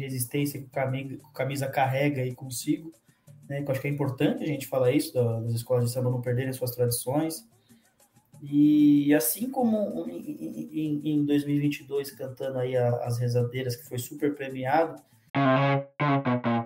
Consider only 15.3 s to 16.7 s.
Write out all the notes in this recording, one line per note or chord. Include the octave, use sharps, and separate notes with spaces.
C#3
C3
C#3
D3
C#3
B2
A#2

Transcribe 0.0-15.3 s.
resistência que o Camisa, o camisa carrega aí consigo. Né, que eu acho que é importante a gente falar isso, das escolas de samba não perderem suas tradições. E assim como em, em 2022, cantando aí as rezadeiras, que foi super premiado,